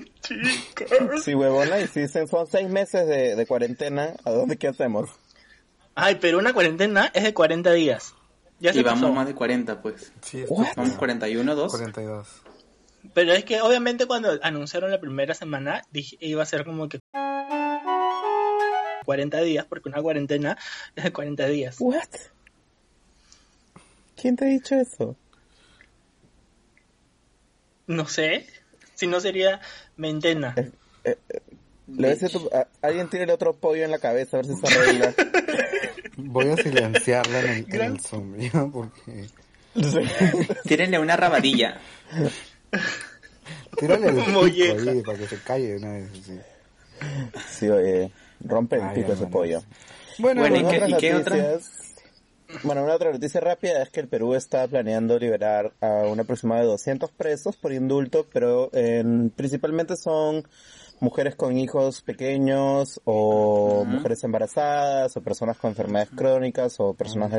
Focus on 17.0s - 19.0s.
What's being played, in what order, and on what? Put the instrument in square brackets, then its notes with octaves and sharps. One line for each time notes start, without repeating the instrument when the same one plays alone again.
[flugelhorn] C#4 [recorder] G#5
[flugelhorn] D4 [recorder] A5
[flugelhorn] F#4 [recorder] B5
[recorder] B5
C#6
[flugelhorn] G#4 [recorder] A5
[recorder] G#5
F#5
E5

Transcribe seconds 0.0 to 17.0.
Sí, huevona, y si dicen son seis meses de, de cuarentena, ¿a dónde qué hacemos? Ay, pero una cuarentena es de 40 días. Ya Y vamos pasó. más de 40, pues. Sí, Vamos 41, 2. 42. Pero es que obviamente cuando anunciaron la primera semana dije, iba a ser como que